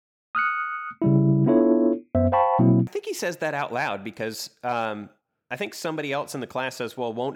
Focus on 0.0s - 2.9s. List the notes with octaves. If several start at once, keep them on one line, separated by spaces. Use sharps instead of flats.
D#6 F6 F#6 C#7
C#3 G3 E4
B3 D4 E4 F4 A4 C#5
F#2 B3 C5 E5
C5 F5 G5 A5 B5 C#6
B2 F#3 A#3 C4 E4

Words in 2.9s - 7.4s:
think he says that out loud because um, I think somebody else in the class says, well, won't